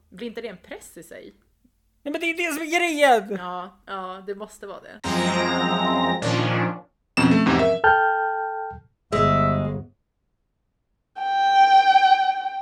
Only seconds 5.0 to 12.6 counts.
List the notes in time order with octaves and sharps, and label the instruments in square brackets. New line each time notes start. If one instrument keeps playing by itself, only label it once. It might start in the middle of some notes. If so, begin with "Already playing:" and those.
[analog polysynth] F#2 F3 G#3 C4 A#5 A#6
A#2 D#3 F3 C#4 D4
[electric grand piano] F2 B2 E7 [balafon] F3 C4 C#4
[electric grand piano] A3
E2 G#2 C3
[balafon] A#4 [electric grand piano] E5
[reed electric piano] A4 G5 A5 F6 G6
[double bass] G1 [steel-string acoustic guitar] G#3 [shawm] E5
[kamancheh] G5